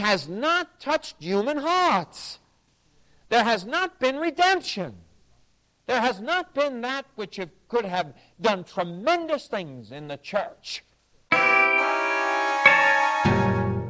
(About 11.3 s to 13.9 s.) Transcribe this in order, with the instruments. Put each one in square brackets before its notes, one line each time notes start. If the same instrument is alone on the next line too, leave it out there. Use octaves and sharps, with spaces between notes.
[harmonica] B3 C4 B4 [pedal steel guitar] E4 G4
[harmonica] C#4 D#4 G#5
[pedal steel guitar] C#5 A5 A#5
[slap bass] F#1 A#2 G3